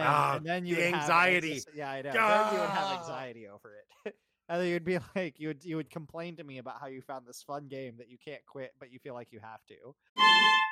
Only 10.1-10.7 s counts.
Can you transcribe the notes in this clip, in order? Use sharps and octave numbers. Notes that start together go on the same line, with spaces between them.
A5 C6